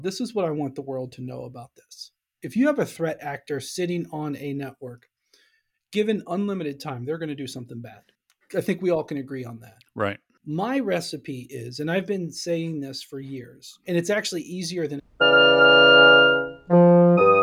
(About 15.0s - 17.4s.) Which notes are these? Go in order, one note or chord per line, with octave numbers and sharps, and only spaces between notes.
C#3 E3 D5 F6
F3
G2 D#6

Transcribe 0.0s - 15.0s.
This is what I want the world to know about this. If you have a threat actor sitting on a network, given unlimited time, they're going to do something bad. I think we all can agree on that. Right. My recipe is, and I've been saying this for years, and it's actually easier than